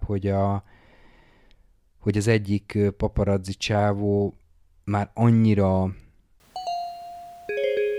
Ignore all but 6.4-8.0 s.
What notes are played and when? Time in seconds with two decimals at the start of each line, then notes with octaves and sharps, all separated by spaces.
6.56 F#5
6.67 F5
7.49 G#4
7.57 C#5
7.64 C5
7.77 G#4